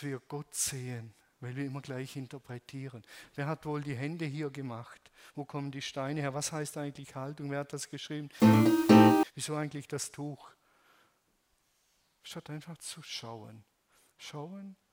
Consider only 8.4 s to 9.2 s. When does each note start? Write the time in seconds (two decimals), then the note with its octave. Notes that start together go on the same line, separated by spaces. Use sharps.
8.42 A2 A3 C4 D#4
8.53 D4
8.66 D#4
8.89 A2 A3 C4 D#4 G4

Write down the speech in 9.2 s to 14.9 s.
Wieso eigentlich das Tuch? Statt einfach zu schauen. Schauen,